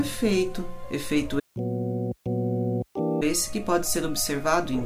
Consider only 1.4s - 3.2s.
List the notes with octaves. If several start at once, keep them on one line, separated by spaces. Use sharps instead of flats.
A#2 F#3 B3
A#2 F#3 B3
E3 A#3 D4 G4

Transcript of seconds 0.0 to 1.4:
efeito, efeito